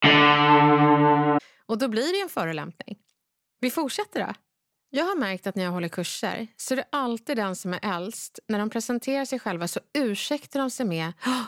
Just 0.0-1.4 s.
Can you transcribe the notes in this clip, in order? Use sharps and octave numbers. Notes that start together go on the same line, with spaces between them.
D3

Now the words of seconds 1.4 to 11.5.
Och då blir det en förolämpning. Vi fortsätter då. Jag har märkt att när jag håller kurser så är det alltid den som är äldst. När de presenterar sig själva så ursäktar de sig med,